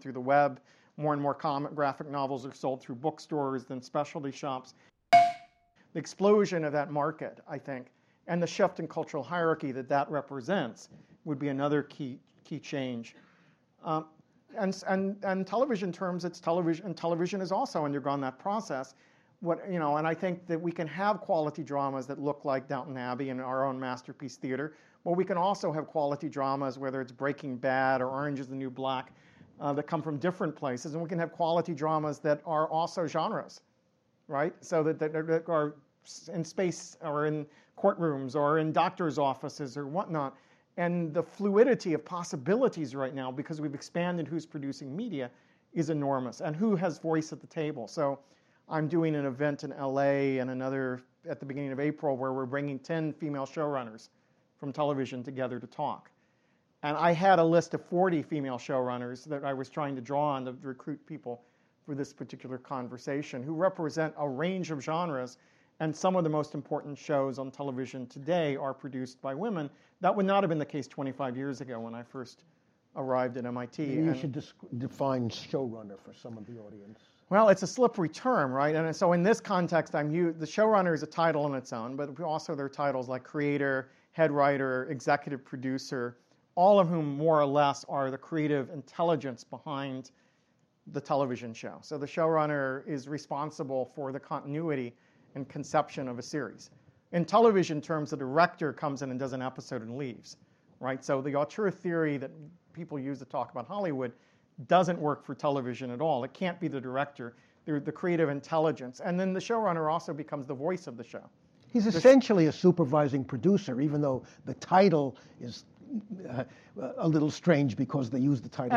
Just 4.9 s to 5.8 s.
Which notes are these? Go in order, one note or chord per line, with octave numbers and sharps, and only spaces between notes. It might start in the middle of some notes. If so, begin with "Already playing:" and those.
F5